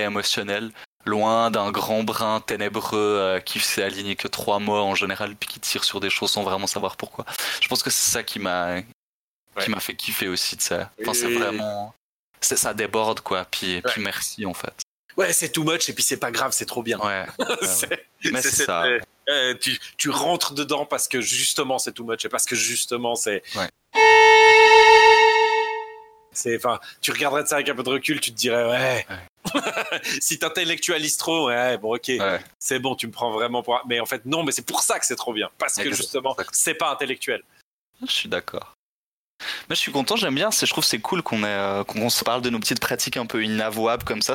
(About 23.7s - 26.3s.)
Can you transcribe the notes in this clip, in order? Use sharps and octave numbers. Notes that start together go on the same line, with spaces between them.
A4 A#5